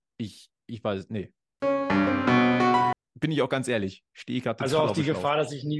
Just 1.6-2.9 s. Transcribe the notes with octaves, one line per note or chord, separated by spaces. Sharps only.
C#4
G2
C4
B2
F#4
B5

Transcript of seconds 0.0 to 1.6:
Ich, ich weiß, nee,